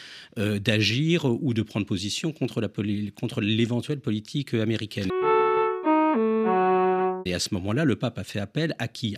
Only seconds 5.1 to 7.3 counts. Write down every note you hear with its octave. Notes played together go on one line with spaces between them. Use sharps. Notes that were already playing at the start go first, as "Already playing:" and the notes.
Already playing: F#4
A4
D#4
A3
F#3 F#4